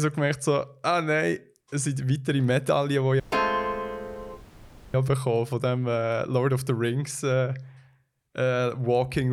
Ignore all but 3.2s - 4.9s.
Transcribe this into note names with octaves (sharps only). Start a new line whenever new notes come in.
G#3 A3 C4 F4